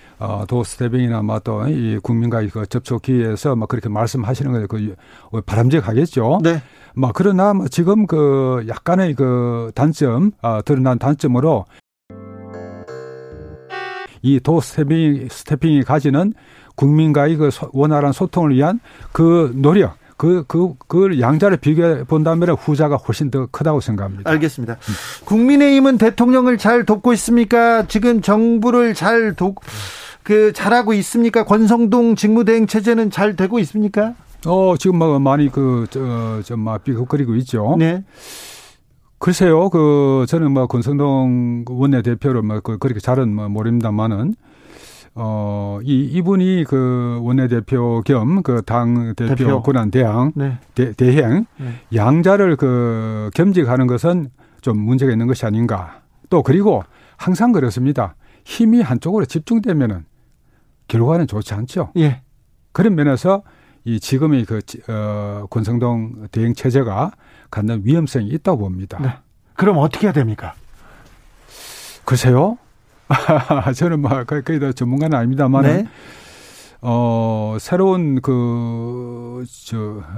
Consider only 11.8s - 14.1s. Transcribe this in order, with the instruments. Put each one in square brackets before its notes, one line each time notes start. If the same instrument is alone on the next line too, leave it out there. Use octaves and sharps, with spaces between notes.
[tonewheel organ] G2 A3 C4
[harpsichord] F2
C2 C4
[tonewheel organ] D2 G2 D#3
[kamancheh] F#4 G4 [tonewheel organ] F5 E6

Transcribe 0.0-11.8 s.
어, 도 스태핑이나 뭐또이 국민과의 그 접촉 기회에서 막 그렇게 말씀하시는 거그 바람직하겠죠. 네. 뭐 그러나 뭐 지금 그 약간의 그 단점, 아, 드러난 단점으로